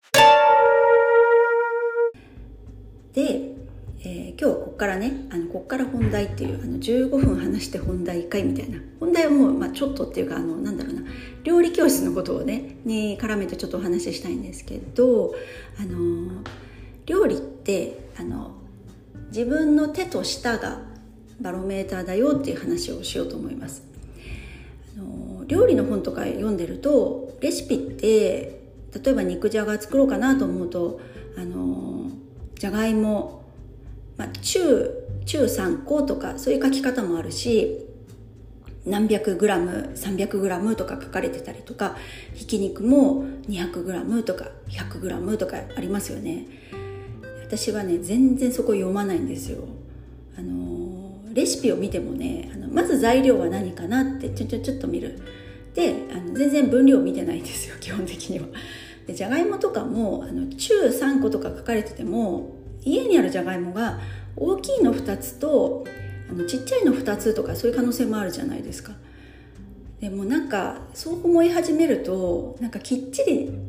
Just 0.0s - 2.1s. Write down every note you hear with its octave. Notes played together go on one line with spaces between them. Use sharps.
A#4 C#5 D5 A5